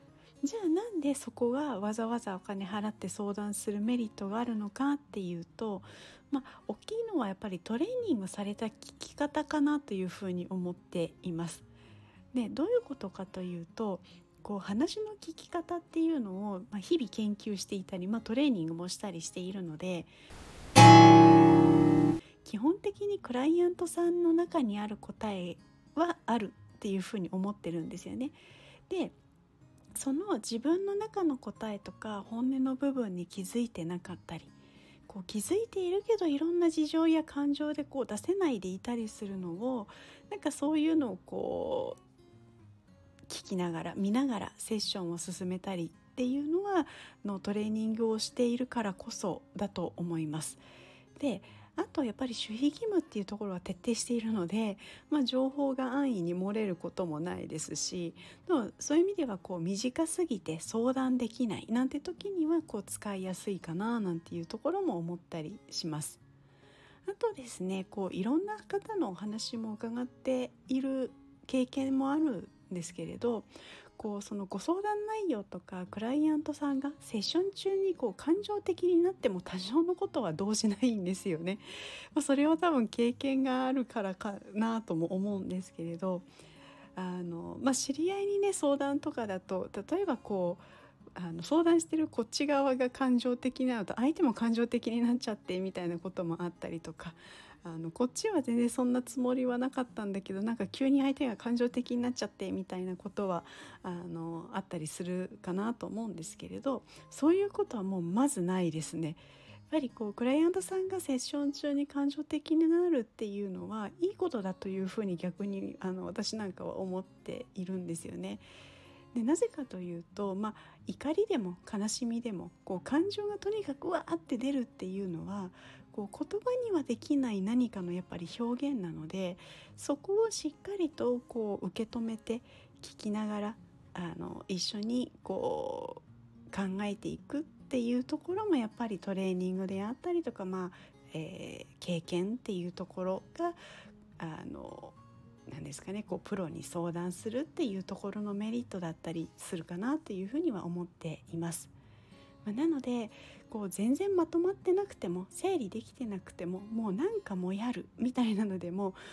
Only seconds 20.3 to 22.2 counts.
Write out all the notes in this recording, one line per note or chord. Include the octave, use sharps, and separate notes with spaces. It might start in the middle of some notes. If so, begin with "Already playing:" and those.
A#2 D#3 F#3 D4 E4 G#5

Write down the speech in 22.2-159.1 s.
基本的にクライアントさんの中にある答えはあるっていうふうに思ってるんですよね。でその自分の中の答えとか本音の部分に気づいてなかったりこう気づいているけどいろんな事情や感情でこう出せないでいたりするのをなんかそういうのをこう聞きながら見ながらセッションを進めたりっていうのはのトレーニングをしているからこそだと思います。であとやっぱり守秘義務っていうところは徹底しているので、まあ、情報が安易に漏れることもないですしそういう意味ではこう短すぎて相談できないなんて時にはこう使いやすいかななんていうところも思ったりします。あとですねこういろんな方のお話も伺っている経験もあるですけれどこうそのご相談内容とかクライアントさんがセッション中にこう感情的になっても多少のことは動じないんですよね。まあ、それは多分経験があるからかなとも思うんですけれどあの、まあ、知り合いにね相談とかだと例えばこうあの相談してるこっち側が感情的なのと相手も感情的になっちゃってみたいなこともあったりとかあのこっちは全然そんなつもりはなかったんだけどなんか急に相手が感情的になっちゃってみたいなことはあのあったりするかなと思うんですけれどそういうことはもうまずないですね。やっぱりこうクライアントさんがセッション中に感情的になるっていうのはいいことだというふうに逆にあの私なんかは思っているんですよね。でなぜかというと、まあ、怒りでも悲しみでもこう感情がとにかくわーって出るっていうのはこう言葉にはできない何かのやっぱり表現なのでそこをしっかりとこう受け止めて聞きながらあの一緒にこう考えていくっていうところもやっぱりトレーニングであったりとか、まあえー、経験っていうところがあの何ですかねこうプロに相談するっていうところのメリットだったりするかなっていうふうには思っています。まあ、なのでこう全然まとまってなくても整理できてなくてももうなんかもやるみたいなのでも